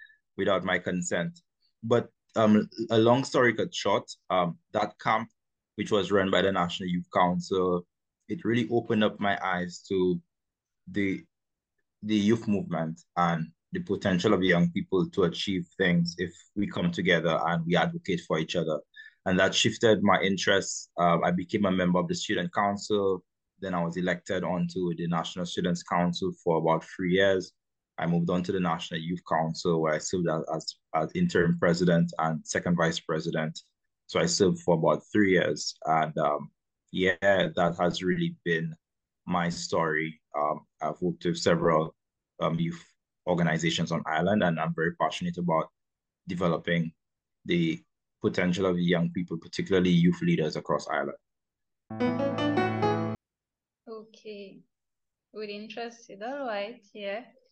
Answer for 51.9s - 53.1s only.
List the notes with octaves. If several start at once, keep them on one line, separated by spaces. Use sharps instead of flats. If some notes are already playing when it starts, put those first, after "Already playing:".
Already playing: A2
B3
E3
C#4
A2
D4
A2 F#4
E3 G#4